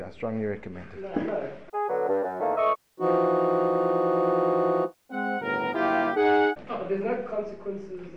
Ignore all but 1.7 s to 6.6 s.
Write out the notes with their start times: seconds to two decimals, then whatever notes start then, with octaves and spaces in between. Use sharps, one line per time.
1.73 G#4
1.88 D3 F#3 B3
2.07 G2
2.22 F#2
2.40 E2 A#2 D#3 A3 A#3
2.57 C#2 A3 D#5 E5 C#6
3.00 E3 F3 D#4 F#4
5.11 G#3 C4 F#5
5.41 G1 D#2 A2 B3 A#4
5.74 G1 F#3 A#3 E4 F4 G4
6.17 D#4 G#4 F#5